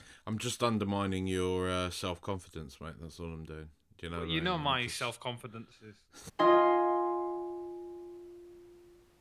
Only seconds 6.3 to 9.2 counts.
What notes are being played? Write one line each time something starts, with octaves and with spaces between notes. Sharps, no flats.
F4 D#5 G#5 C6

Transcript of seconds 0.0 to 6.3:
I'm just undermining your uh, self confidence, mate. That's all I'm doing. Do you know? I you know? I'm my just- self confidence is